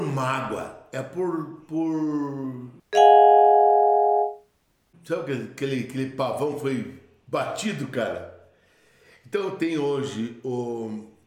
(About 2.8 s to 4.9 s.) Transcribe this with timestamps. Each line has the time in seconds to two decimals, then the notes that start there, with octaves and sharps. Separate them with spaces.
2.93 G#4 D#5 F5 F#5 G#5